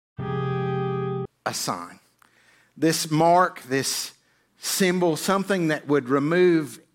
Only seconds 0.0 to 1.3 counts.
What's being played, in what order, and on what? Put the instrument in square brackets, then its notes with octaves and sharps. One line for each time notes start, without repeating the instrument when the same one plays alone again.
[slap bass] C3 F3 G#3 [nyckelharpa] G4 G#4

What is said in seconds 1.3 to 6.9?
a sign. This mark, this symbol, something that would remove